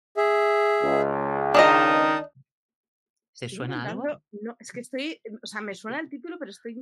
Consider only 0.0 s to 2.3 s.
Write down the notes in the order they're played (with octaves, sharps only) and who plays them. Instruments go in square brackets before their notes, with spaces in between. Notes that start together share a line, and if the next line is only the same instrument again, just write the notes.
[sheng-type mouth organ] G#4 E5
[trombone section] C#2
[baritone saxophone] D#3 [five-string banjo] D4 D#4 D#5 [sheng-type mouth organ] A5 D#6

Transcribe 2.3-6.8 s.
¿Se suena algo? No, es que estoy, o sea, me suena el título, pero estoy...